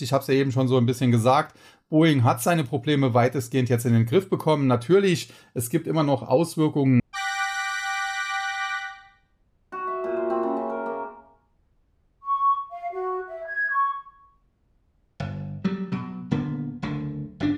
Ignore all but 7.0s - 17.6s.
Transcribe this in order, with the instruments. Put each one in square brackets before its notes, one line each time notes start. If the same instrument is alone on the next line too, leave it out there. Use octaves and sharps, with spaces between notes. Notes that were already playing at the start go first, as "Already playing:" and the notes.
[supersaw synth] G5 D6 F#6 A#6 B6
[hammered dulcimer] F#4
E5
A#2
C5
C4
C#3
C#3
A#4
A#3
[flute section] C#6
F5
F#4
E5
G#6
C#6
[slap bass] G1
F#3 G3
B2 F#3
D#1 D3 A#3 B3
F#1 D2 D3
G1 C#3 D4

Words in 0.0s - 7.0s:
ich habe es ja eben schon so ein bisschen gesagt, Boeing hat seine Probleme weitestgehend jetzt in den Griff bekommen. Natürlich, es gibt immer noch Auswirkungen,